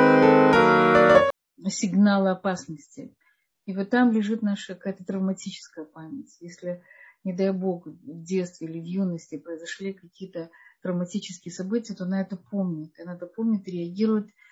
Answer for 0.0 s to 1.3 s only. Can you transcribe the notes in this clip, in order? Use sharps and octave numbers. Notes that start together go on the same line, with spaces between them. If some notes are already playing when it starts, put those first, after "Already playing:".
Already playing: D#3 G#3 C4 B4
A4
D#3 F#3 A#3 A#4
D5
D5
C#5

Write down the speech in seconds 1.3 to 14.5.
сигналы опасности. И вот там лежит наша какая-то травматическая память. Если, не дай бог, в детстве или в юности произошли какие-то травматические события, то она это помнит. Она это помнит и реагирует